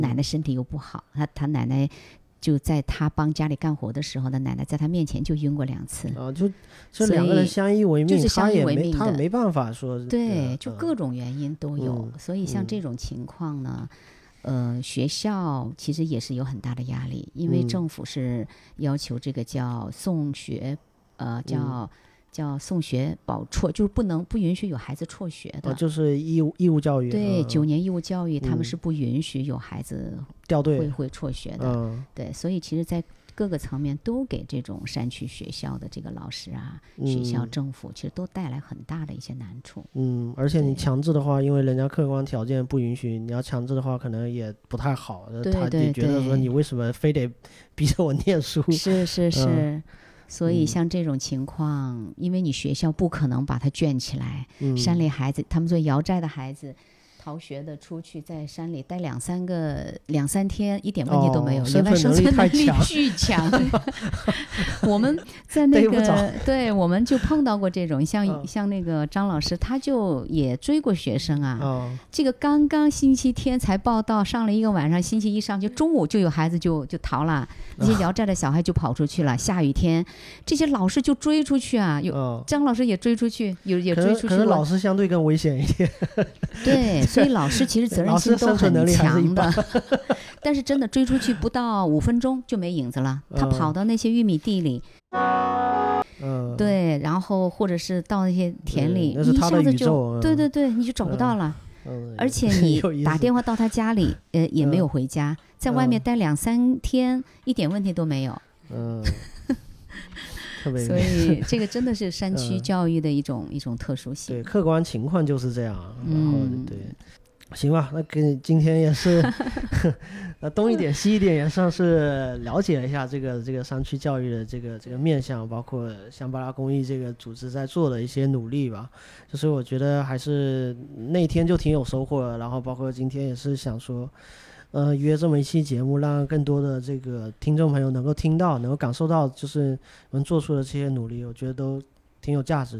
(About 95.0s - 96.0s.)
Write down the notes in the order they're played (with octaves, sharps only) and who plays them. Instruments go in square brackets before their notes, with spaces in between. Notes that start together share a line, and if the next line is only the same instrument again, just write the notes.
[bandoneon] F#2 F#3 B3 F#4
G#4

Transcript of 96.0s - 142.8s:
嗯，对，然后或者是到那些田里，一下子就嗯。对对对，你就找不到了。嗯，而且 你打电话到他家里， 呃，也没有回家，在外面嗯待两三天，一点问题都没有。嗯，特别所以这个真的是山区嗯。教育的一种一种特殊性。对。客观情况就是这样。然后嗯。对，行吧，那给今天也是，呃，东一点西一点，也算是了解了一下这个这个山区教育的这个这个面向，包括香巴拉公益这个组织在做的一些努力吧。就是我觉得还是那天就挺有收获的，然后包括今天也是想说。呃，约这么一期节目，让更多的这个听众朋友能够听到，能够感受到，就是我们做出的这些努力，我觉得都挺有价值。